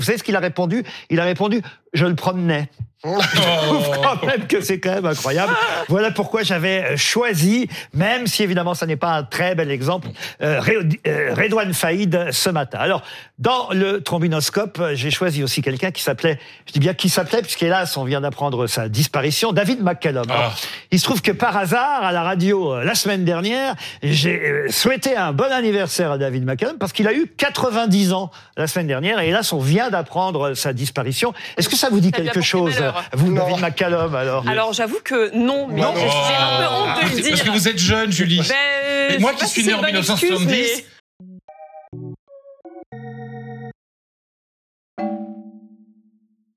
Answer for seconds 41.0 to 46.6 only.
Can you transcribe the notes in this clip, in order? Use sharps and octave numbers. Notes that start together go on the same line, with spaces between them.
F#3
D#5 G5
B2 E3 D4 F#4
C#5
E4 F4 C#5 F#5
C3 A3 A#4 F#5 A#6
G#3 A3 E4 D5 G5